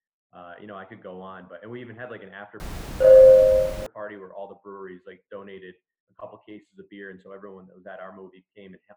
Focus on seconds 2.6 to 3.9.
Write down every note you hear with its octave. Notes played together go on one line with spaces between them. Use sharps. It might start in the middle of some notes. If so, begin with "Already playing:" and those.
C5 C#5 D#5